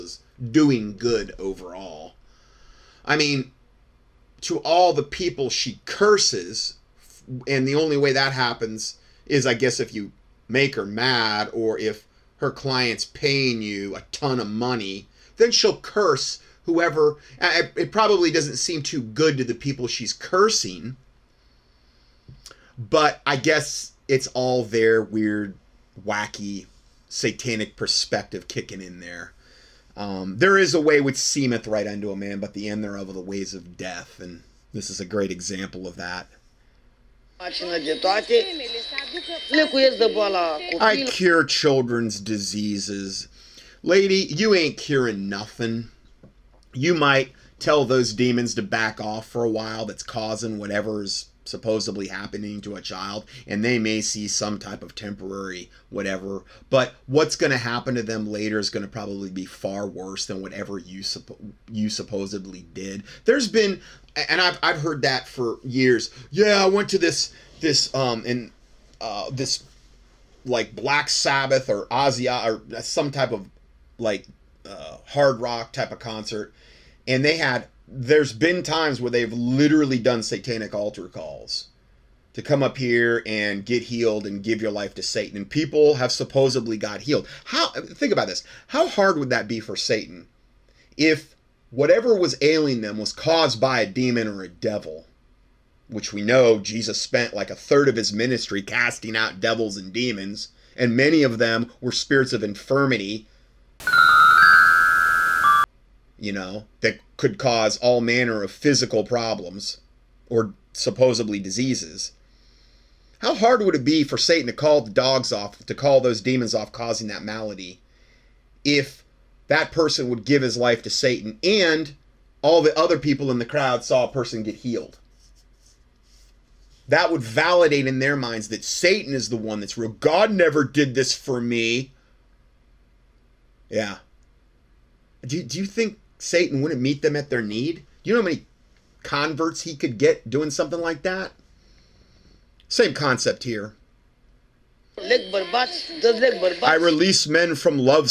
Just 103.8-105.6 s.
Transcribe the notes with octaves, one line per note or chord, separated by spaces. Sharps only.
F#6
F6
E6
D#6
E6
F#6
G6
G#6
F#6
D6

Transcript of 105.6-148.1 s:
you know, that could cause all manner of physical problems or supposedly diseases. How hard would it be for Satan to call the dogs off, to call those demons off causing that malady, if that person would give his life to Satan and all the other people in the crowd saw a person get healed? That would validate in their minds that Satan is the one that's real. God never did this for me. Yeah. Do, do you think Satan wouldn't meet them at their need? You know how many converts he could get doing something like that? Same concept here. I release men from love